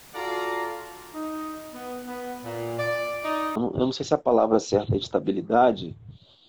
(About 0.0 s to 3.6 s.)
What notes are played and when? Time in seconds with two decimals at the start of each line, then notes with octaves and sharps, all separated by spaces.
0.15 F4 F#4 A4 D5 F5 A#5
1.14 D#4
1.73 B3
2.08 B3
2.44 A#2
2.78 D5
3.24 D#4